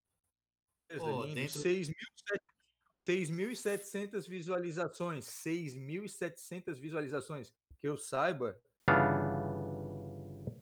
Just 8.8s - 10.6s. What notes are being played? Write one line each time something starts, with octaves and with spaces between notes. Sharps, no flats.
G1 C#3 E3 B3 D4 F5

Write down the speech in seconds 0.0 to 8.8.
Oh, dentro... 6.700 visualizações, 6.700 visualizações. Que eu saiba,